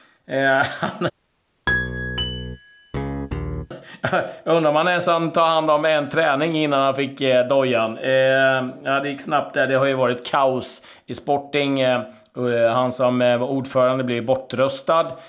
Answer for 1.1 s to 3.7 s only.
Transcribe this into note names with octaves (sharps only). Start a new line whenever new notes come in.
B1 G#6
F#7
C#2 C#3
A#1 D#2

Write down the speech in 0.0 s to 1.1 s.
Eh,